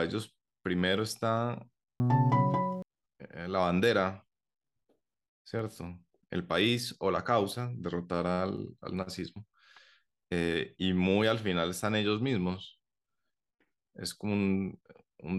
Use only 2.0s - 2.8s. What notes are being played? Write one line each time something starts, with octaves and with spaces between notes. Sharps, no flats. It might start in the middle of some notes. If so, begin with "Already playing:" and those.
Already playing: B2
C#3 A5
F#3 B5
F#3 B5